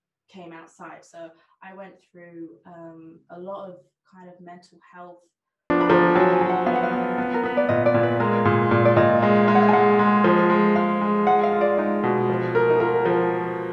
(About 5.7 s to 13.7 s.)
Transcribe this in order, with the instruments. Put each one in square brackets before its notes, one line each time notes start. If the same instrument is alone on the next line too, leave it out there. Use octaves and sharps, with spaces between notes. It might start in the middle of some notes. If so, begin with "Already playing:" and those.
Already playing: [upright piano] F3 B3 D4
[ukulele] B5
[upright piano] F3 [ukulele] A#5
[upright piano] F#3 [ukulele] G#5
[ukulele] G#5
[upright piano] F#3
[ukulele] F#5
[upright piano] B3 [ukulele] F5
[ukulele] F#5
F5
[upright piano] B3
B3
[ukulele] A#4
[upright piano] B3 [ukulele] B4
[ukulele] D5
[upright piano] A#2 [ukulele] D#5
[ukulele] D5
[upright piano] A#2
[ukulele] B4
[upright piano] G#3 [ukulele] A#4
[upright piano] A#2 [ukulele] G#4
[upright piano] A#2 [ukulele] D5
[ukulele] D5
[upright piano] A#2 [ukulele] D#5
[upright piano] G#3 [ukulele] D#5
[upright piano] G#3 [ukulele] F5
[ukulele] F#5
F5
G#5
[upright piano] G#3 [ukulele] F#5
[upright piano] G#3
F3
G#3
[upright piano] G#3 [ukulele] F5
[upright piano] G#3
[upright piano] G#3 [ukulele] F#5
[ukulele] F5
[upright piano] F4
[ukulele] D5
[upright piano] G#3 [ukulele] D#4
[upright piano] B2
F3
A#4
[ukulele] D#4
[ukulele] F4 [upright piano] A#4
[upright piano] F3